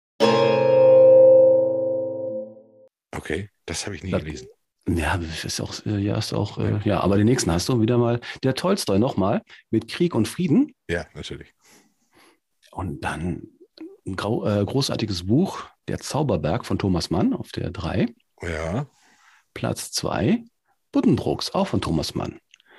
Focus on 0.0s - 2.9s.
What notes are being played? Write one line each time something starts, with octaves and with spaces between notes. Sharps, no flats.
A2 C3 A#4 C5 D5 G#5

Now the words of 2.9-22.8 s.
Okay, das habe ich nie Da- gelesen. Ja, ist auch, äh, ja, ist auch, äh, ja, aber den nächsten hast du wieder mal. Der Tolstoi nochmal mit Krieg und Frieden. Ja, natürlich. Und dann ein grau, äh, großartiges Buch, Der Zauberberg von Thomas Mann auf der 3. Ja. Platz 2, Buddenbrooks, auch von Thomas Mann.